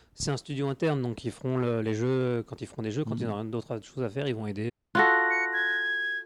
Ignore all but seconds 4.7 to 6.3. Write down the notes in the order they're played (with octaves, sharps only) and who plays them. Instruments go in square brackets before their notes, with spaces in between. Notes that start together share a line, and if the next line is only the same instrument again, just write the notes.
[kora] F4 F#4 A4 [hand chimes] F#6 A#6
[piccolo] C#7
G#6